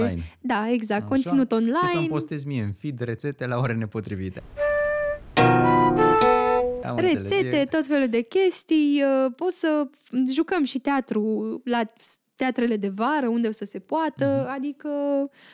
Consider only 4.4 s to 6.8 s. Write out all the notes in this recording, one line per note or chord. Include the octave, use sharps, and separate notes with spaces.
D5
B2 D#3 F3 D#4
B5
A4
B3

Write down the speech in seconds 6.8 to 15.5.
Am înțeles. rețete, E- tot felul de chestii. uh, Poți să jucăm și teatru la teatrele de vară, unde o să se poată, Mhm. adică